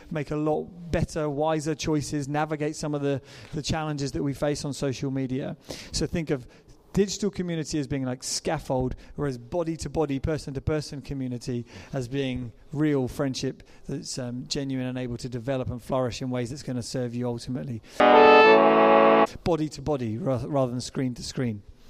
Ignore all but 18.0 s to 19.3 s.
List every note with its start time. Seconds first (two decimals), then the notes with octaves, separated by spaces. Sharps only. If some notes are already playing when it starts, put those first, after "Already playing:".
Already playing: B2 G#3 B3 D4
18.13 A4
18.44 F#2 E3 A3 C#4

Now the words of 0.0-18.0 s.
make a lot better, wiser choices, navigate some of the, the challenges that we face on social media. So think of digital community as being like scaffold, whereas body to body, person to person community as being real friendship that's um, genuine and able to develop and flourish in ways that's going to serve you ultimately,